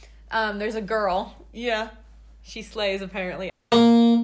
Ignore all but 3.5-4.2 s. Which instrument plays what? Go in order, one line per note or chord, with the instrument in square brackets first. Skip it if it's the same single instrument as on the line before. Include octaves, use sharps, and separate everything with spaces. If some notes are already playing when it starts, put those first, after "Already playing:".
[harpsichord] A#3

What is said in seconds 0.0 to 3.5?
Um, there's a girl. Yeah. She slays apparently.